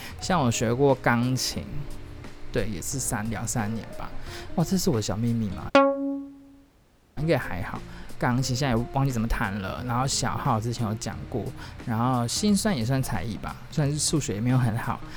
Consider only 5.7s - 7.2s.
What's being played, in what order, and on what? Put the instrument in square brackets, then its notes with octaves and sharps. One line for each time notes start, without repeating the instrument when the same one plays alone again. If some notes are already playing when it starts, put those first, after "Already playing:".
[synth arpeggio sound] C#4